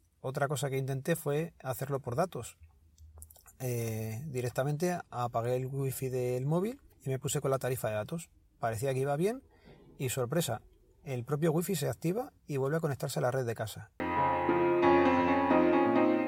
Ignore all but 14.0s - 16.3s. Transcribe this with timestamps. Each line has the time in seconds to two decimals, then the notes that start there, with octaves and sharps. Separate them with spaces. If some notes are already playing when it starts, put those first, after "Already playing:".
Already playing: F2 C4 D#4
14.16 C#3
14.49 F3
14.82 F2 C#4
15.05 C4
15.16 F2
15.28 C#4
15.50 F3 C4 D#4
15.73 C#4
15.84 A#2
15.95 C4 D#4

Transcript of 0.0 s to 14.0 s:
Otra cosa que intenté fue hacerlo por datos. Eh, directamente apagué el wifi del móvil y me puse con la tarifa de datos. Parecía que iba bien y sorpresa, el propio wifi se activa y vuelve a conectarse a la red de casa.